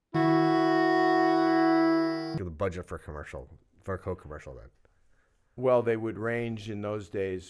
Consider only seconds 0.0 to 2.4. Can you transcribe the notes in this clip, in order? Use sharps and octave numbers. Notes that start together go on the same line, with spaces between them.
D#3 E4 F#4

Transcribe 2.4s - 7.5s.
the budget for a commercial for a Coke commercial then? Well, they would range in those days